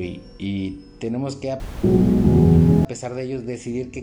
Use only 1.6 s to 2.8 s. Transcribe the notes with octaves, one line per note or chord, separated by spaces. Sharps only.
B1 B2 G#3
F#1 E2 B2
E3 G#3 C#4